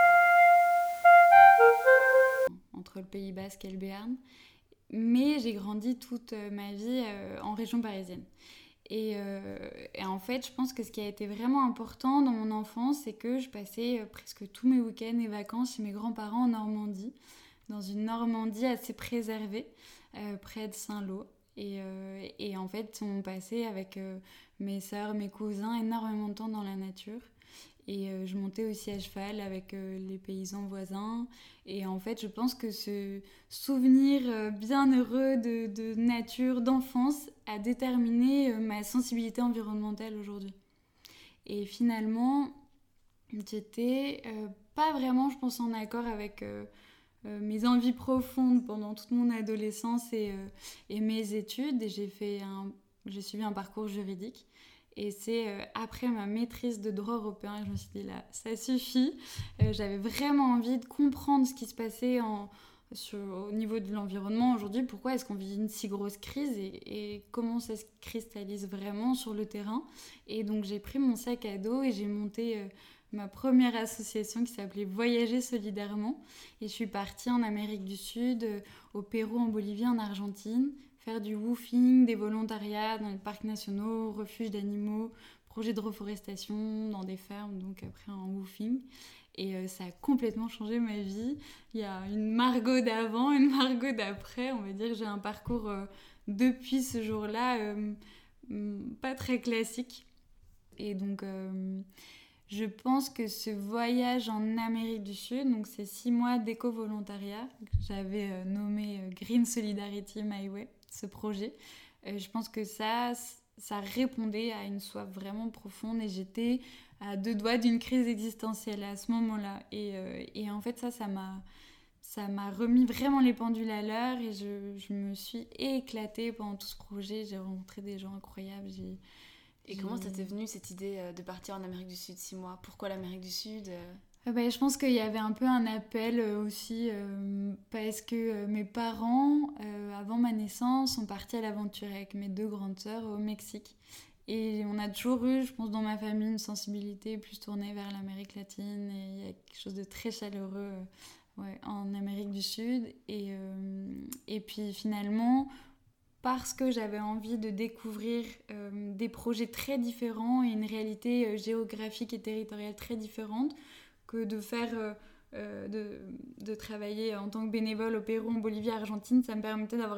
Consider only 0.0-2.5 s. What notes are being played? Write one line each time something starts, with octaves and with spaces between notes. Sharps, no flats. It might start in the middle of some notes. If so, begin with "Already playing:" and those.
Already playing: F5
F5
G5
A#4
C5
C5
C5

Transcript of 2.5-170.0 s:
entre le Pays Basque et le Béarn mais j'ai grandi toute euh, ma vie euh, en région parisienne. Euh, et, en fait, je pense que ce qui a été vraiment important dans mon enfance, c'est que je passais presque tous mes week-ends et vacances chez mes grands-parents en Normandie, dans une Normandie assez préservée, près de Saint-Lô. Et, et, en fait, on passait avec mes sœurs, mes cousins, énormément de temps dans la nature. Et euh, je montais aussi à cheval avec euh, les paysans voisins. Et en fait, je pense que ce souvenir euh, bien heureux de, nature, d'enfance, a déterminé ma sensibilité environnementale aujourd'hui. Et finalement, j'étais pas vraiment, je pense, en accord avec mes envies profondes pendant toute mon adolescence et, mes études. Et j'ai suivi un parcours juridique. Et c'est euh, après ma maîtrise de droit européen, je me suis dit là, ça suffit. Euh, j'avais vraiment envie de comprendre ce qui se passait au niveau de l'environnement aujourd'hui. Pourquoi est-ce qu'on vit une si grosse crise et, comment ça se cristallise vraiment sur le terrain? Et donc j'ai pris mon sac à dos et j'ai monté euh, ma première association qui s'appelait Voyager solidairement. Et je suis partie en Amérique du Sud, au Pérou, en Bolivie, en Argentine faire du woofing, des volontariats dans les parcs nationaux, refuges d'animaux, projets de reforestation dans des fermes, donc après en woofing. Et euh, ça a complètement changé ma vie. Il y a une Margot d'avant, une Margot d'après. On va dire que j'ai un parcours euh, depuis ce jour-là euh, mm, pas très classique. Et donc, je pense que ce voyage en Amérique du Sud, donc ces six mois d'éco-volontariat, que j'avais nommé Green Solidarity My Way, ce projet. Euh, je pense que ça, ça répondait à une soif vraiment profonde et j'étais à deux doigts d'une crise existentielle à ce moment-là. Et, euh, et, en fait, ça, ça m'a, ça m'a remis vraiment les pendules à l'heure et je, je, me suis éclatée pendant tout ce projet. J'ai rencontré des gens incroyables. et comment ça t'est venu cette idée euh, de partir en Amérique du Sud six mois? Pourquoi l'Amérique du Sud ah bah, je pense qu'il y avait un peu un appel euh, aussi euh, parce que euh, mes parents, avant ma naissance, sont partis à l'aventure avec mes deux grandes sœurs au Mexique. Et on a toujours eu, je pense, dans ma famille, une sensibilité plus tournée vers l'Amérique latine. Et il y a quelque chose de très chaleureux en Amérique du Sud. Et, et puis finalement, parce que j'avais envie de découvrir des projets très différents et une réalité géographique et territoriale très différente, que de faire euh, euh, de, de, travailler en tant que bénévole au Pérou, en Bolivie, Argentine, ça me permettait d'avoir